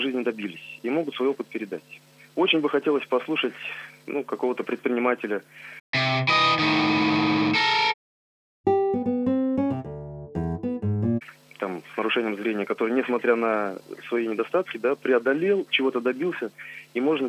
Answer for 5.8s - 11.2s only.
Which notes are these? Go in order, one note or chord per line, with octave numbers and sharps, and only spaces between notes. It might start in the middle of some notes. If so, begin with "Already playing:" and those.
C3
E3 D#5
A2 D#3
A4 A#4
G4
B3
B3
C4
C#4
C3
D2
E2
B3
G#2
A#2